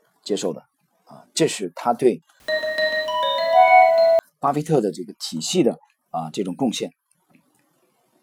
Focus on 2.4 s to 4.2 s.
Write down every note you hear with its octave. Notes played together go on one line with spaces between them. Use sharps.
D#5
D#5
D#5
D#5
B5
C#5
E5
F#5 B5
E5
E5
E5